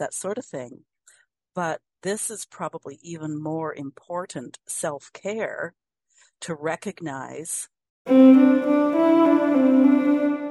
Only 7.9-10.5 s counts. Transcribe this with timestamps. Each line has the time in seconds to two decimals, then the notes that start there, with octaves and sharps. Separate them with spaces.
8.08 C4
8.37 D4
8.67 D4
8.96 E4
9.25 D4
9.54 C4
9.84 D4